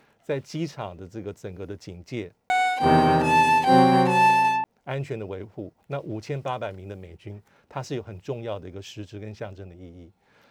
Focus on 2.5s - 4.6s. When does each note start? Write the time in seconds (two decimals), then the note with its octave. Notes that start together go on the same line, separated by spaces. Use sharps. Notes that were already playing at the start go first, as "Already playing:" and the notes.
Already playing: F#5
2.80 E2 C3 D#3 G5
3.23 A5
3.66 C3 F#3 C4 G5
4.09 A5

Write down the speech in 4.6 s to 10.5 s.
安全的维护，那五千八百名的美军，它是有很重要的一个实质跟象征的意义。